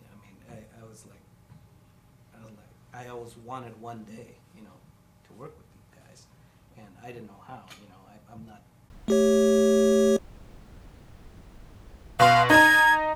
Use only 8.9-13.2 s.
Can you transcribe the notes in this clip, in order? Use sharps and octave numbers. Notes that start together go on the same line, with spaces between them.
A3 G4 C#5
B2 F5 C6
D#4 A#5 G#6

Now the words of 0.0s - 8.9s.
I mean, I, I was like, I was like, I always wanted one day, you know, to work with these guys, and I didn't know how. You know, I, I'm not